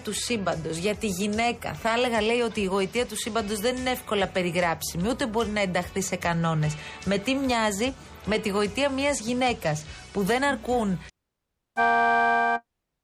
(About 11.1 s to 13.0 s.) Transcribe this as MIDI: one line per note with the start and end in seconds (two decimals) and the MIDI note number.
11.77 12.56 58
11.77 12.56 79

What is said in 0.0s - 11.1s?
του σύμπαντος, για τη γυναίκα. Θα έλεγα, λέει, ότι η γοητεία του σύμπαντος δεν είναι εύκολα περιγράψιμη, ούτε μπορεί να ενταχθεί σε κανόνες. Με τι μοιάζει, με τη γοητεία μιας γυναίκας που δεν αρκούν